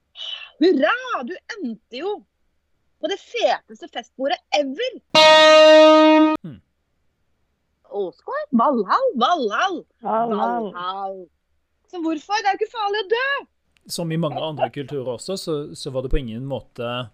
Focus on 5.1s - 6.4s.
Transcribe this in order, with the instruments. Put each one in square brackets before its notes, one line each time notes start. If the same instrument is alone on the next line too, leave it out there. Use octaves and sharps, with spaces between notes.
[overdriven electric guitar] D#4